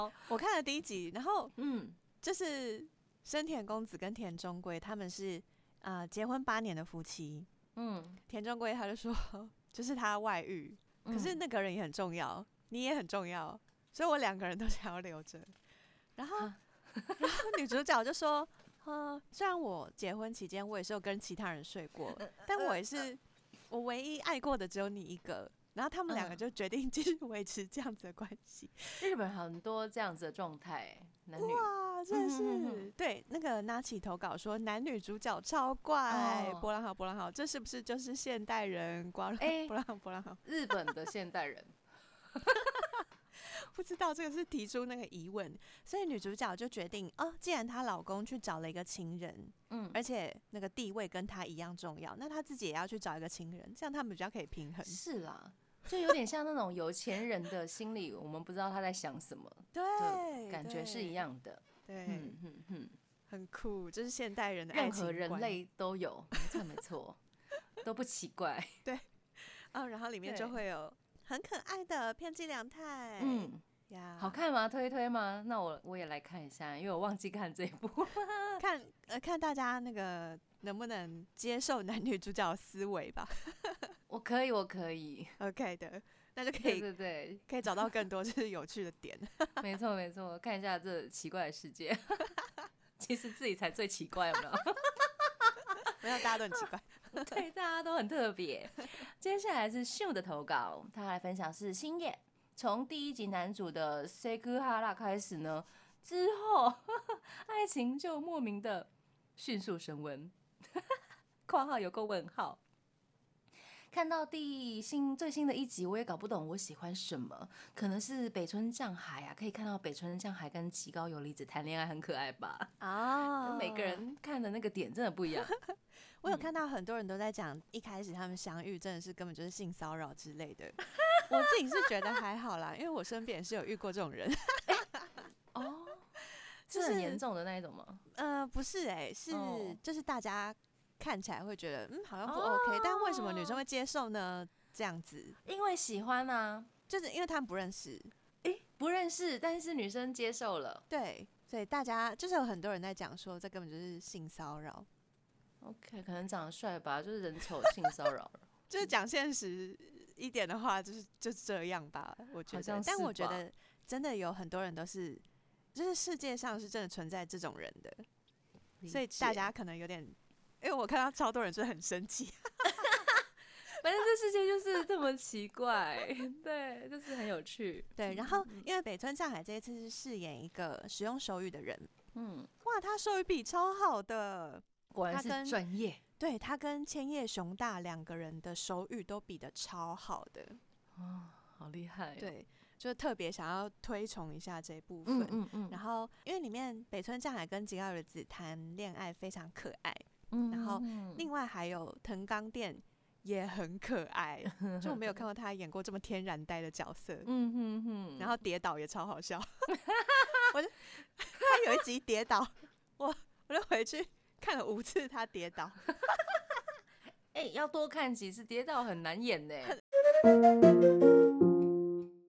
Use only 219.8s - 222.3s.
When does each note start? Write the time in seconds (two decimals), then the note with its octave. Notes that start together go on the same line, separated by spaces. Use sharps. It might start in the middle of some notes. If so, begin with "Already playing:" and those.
219.94 C#5
220.03 D5
220.13 D#5
220.24 A#3 E5
220.43 F5
220.62 F3 E5
220.82 C5
221.01 C#4 A#4
221.41 F3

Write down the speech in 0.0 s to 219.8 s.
我看了第一集，然后嗯，就是生田公子跟田中圭他们是呃结婚八年的夫妻，嗯，田中圭他就说就是他外遇，可是嗯那个人也很重要，你也很重要，所以我两个人都想要留着。然后，啊。然后女主角就说：“嗯，虽然我结婚期间我也是有跟其他人睡过，呃但我也是我唯一爱过的只有你一个。”然后他们两个嗯就决定继续维持这样子的关系。日本很多这样子的状态，男女。哇，真的是、对那个拿起投稿说男女主角超怪，哦波浪号波浪号，这是不是就是现代人？波浪哎波浪号波浪号，日本的现代人，不知道这个是提出那个疑问，所以女主角就决定哦，既然她老公去找了一个情人，嗯，而且那个地位跟她一样重要，那她自己也要去找一个情人，这样他们比较可以平衡。是啦，就有点像那种有钱人的心理，我们不知道他在想什么，对，感觉是一。样的。对，嗯嗯嗯，很酷，这是现代人的爱任情观。何人类都有，没错没错，都不奇怪。对。哦，然后里面就会有很可爱的片寄良太，嗯，呀，好看吗？推推吗？那我我也来看一下，因为我忘记看这一部。看呃看大家那个能不能接受男女主角的思维吧。我可以，我可以，OK 的，那就可对以对对，可以找到更多就是有趣的点。没错没错，看一下这奇怪的世界。其实自己才最奇怪，有没有？没有，大家都很奇怪。对，大家都很特别。接下来是秀的投稿，他来分享是星野。从第一集男主的 Seku Hara 开始呢，之后爱情就莫名的迅速升温。（括号有个问号）看到第新最新的一集，我也搞不懂我喜欢什么，可能是北村匠海啊，可以看到北村匠海跟吉高由里子谈恋爱很可爱吧？啊每个，人看的那个点真的不一样。我有看到很多人都在讲，一开始他们相遇真的是根本就是性骚扰之类的。我自己是觉得还好啦，因为我身边也是有遇过这种人。哦，就是很严重的那一种吗？呃，不是哎、是、哦就是大家 看起来会觉得嗯好像不哦 OK，、但为什么女生会接受呢？这样子，因为喜欢啊，就是因为他们不认识，诶，不认识，但是女生接受了。对，所以大家就是有很多人在讲说，这根本就是性骚扰。OK，可能长得帅吧，就是人丑性骚扰了。就是讲现实一点的话，就是就这样吧，我觉得。但我觉得真的有很多人都是，就是世界上是真的存在这种人的，所以大家可能有点，因为我看到超多人是很生气，反正这世界就是这么奇怪， 对，就是很有趣。对。然后因为北村上海这一次是饰演一个使用手语的人，嗯，哇，他手语比超好的，果然是专业对他跟千叶雄大两个人的手语都比的超好的，哦，好厉害、哦。，对，就特别想要推崇一下这部分。嗯嗯嗯，然后，因为里面北村匠海跟吉高由里子谈恋爱非常可爱，嗯然后嗯另外还有藤冈店也很可爱，就我没有看过他演过这么天然呆的角色，嗯哼哼，然后跌倒也超好笑，我就他有一集跌倒，我我就回去看了五次他跌倒，哎、要多看几次，跌倒很难演呢，